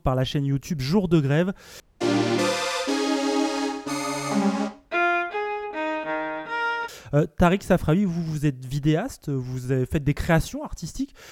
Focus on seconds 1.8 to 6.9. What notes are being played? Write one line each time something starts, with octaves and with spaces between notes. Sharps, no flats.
A#2 D#3 G3 D4 F4
B4 C5 F5 A5 D6 D#6
C#4 D#4 G#4 G#5
C#3 D4 D#6 C7 C#7
G3 G#3 C#4
F4
G#4
D#4
D#3
A#4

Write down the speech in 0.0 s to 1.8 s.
par la chaîne YouTube Jour de Grève.